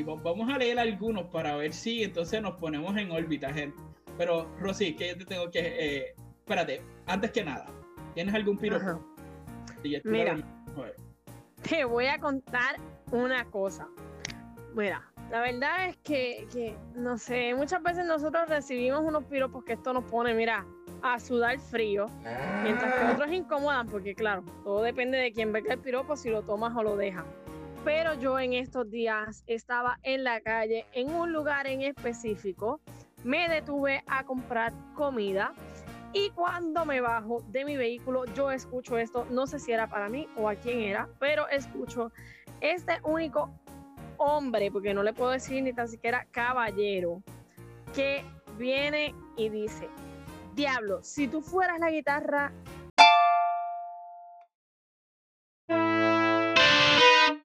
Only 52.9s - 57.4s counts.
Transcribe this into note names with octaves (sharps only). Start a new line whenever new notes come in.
F5 A5 D6
A2 E4
D4 C5
D#4 B4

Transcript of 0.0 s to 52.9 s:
Y va- vamos a leer algunos para ver si entonces nos ponemos en órbita, gente. Pero, Rosy, que yo te tengo que... eh, espérate, antes que nada, ¿tienes algún piropo? Sí, Mira. Te voy a contar una cosa. Mira, la verdad es que, que, no sé, muchas veces nosotros recibimos unos piropos que esto nos pone, mira, a sudar frío, mientras que otros incomodan, porque claro, todo depende de quién venga el piropo, si lo tomas o lo dejas. Pero yo en estos días estaba en la calle, en un lugar en específico, me detuve a comprar comida y cuando me bajo de mi vehículo, yo escucho esto, no sé si era para mí o a quién era, pero escucho este único hombre, porque no le puedo decir ni tan siquiera caballero, que viene y dice, diablo, si tú fueras la guitarra